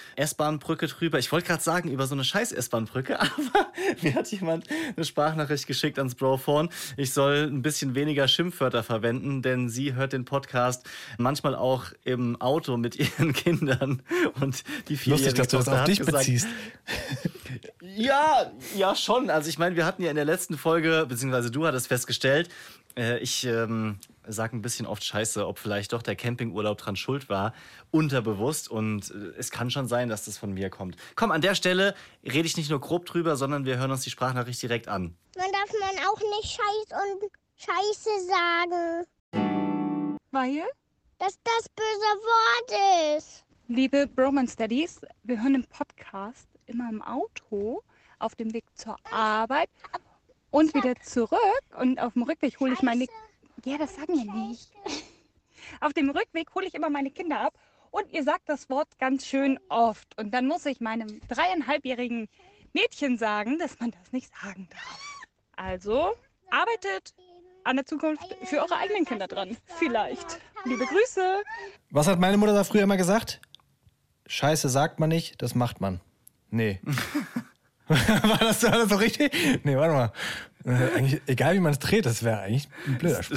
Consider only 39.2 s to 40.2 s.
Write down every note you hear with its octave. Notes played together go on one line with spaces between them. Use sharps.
E3 G3 A3 D4 D#4 F#4